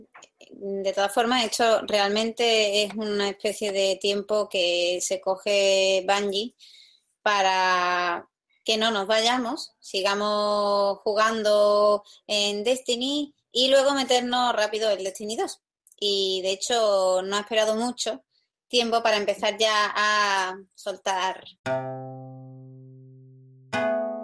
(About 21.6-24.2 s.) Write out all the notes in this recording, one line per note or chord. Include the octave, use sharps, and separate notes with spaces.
C3
A3 B3 G#4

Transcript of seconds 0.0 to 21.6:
de todas formas, esto realmente es una especie de tiempo que se coge Bungie para que no nos vayamos, sigamos jugando en Destiny y luego meternos rápido en Destiny 2. Y de hecho no ha esperado mucho tiempo para empezar ya a soltar